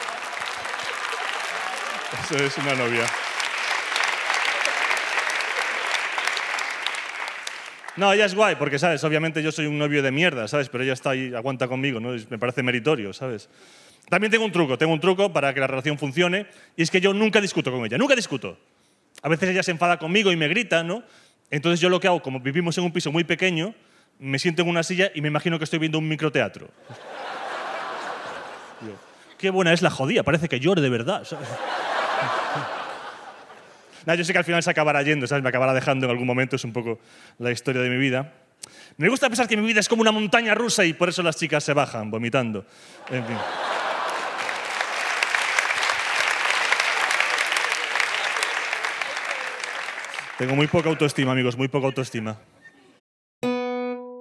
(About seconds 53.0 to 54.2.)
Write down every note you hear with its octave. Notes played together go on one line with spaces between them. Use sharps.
B3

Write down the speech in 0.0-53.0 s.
Eso es una novia. No, ella es guay, porque, ¿sabes? Obviamente yo soy un novio de mierda, ¿sabes? Pero ella está ahí, aguanta conmigo, ¿no? Me parece meritorio, ¿sabes? También tengo un truco, tengo un truco para que la relación funcione, y es que yo nunca discuto con ella, nunca discuto. A veces ella se enfada conmigo y me grita, ¿no? Entonces yo lo que hago, como vivimos en un piso muy pequeño, me siento en una silla y me imagino que estoy viendo un microteatro. Yo, Qué buena es la jodía, parece que llore de verdad, ¿sabes? Yo sé que al final se acabará yendo, ¿sabes? Me acabará dejando en algún momento, es un poco la historia de mi vida. Me gusta pensar que mi vida es como una montaña rusa y por eso las chicas se bajan, vomitando. En fin. Tengo muy poca autoestima, amigos, muy poca autoestima.